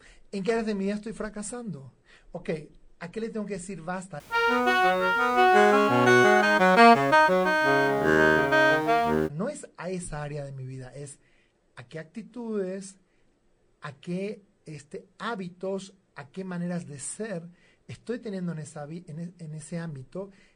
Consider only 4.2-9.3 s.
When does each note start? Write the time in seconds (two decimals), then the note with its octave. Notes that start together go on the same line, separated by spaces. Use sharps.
4.32 A#4
4.49 B3
4.66 F#4
4.83 F#3
5.02 A#4
5.18 B3
5.36 F#4
5.54 G#3
5.72 C#4
5.89 B2
6.06 F#4
6.23 G#3
6.41 D#4
6.59 F#3
6.77 A#3
6.94 C#3
7.11 D#4
7.28 F#3
7.46 D#4
7.63 C#3
7.81 G#3
7.98 D#2
8.17 D#4
8.34 C#3
8.51 D#4
8.69 D#3
8.86 A#3
9.04 D#2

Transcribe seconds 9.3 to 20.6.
No es a esa área de mi vida, es a qué actitudes, a qué este, hábitos, a qué maneras de ser estoy teniendo en, esa, en, en ese ámbito